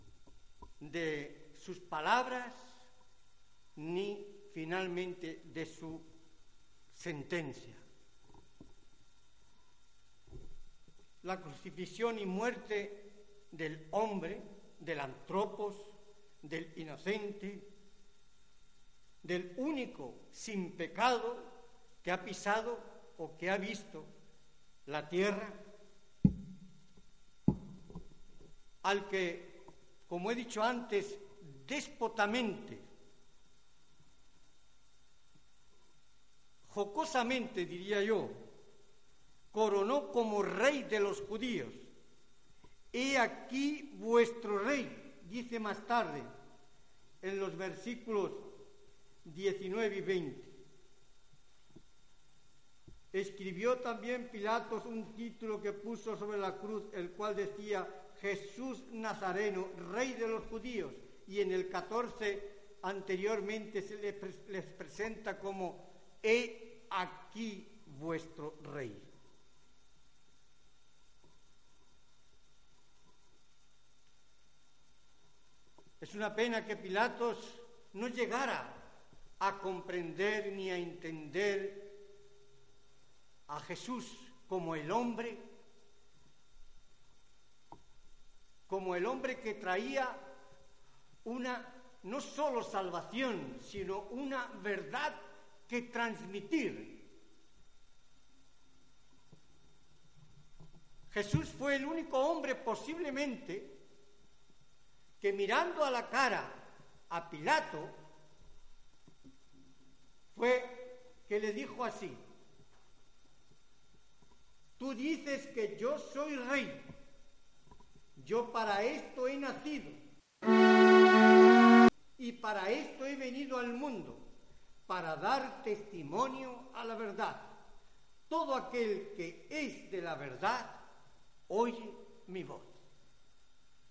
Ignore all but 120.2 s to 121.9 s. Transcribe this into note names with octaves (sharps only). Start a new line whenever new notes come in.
A3 F#4
F#4
A3
A#3